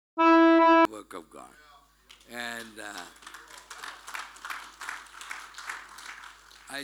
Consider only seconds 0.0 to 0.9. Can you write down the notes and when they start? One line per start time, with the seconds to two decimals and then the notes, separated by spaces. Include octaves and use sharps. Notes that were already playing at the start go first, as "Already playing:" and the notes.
0.19 E4
0.60 E4